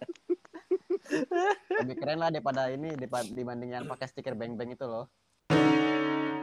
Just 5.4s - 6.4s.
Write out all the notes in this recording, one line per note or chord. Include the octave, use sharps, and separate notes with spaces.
D3 C#4 D#4